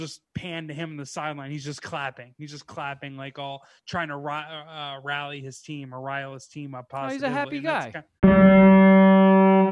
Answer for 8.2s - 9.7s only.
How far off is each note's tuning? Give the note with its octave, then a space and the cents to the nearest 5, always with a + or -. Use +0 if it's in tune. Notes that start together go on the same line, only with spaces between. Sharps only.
G3 -35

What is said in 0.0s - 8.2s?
just pan to him in the sideline he's just clapping he's just clapping like all trying to ri- uh, rally his team or rile his team up Oh, he's a happy and guy. kind-